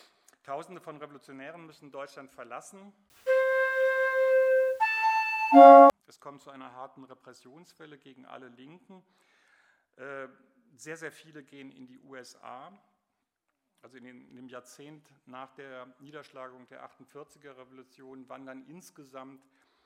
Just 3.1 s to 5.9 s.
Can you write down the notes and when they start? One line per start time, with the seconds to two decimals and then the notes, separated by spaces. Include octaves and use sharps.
3.26 C5
4.80 A5
5.53 C#4 F5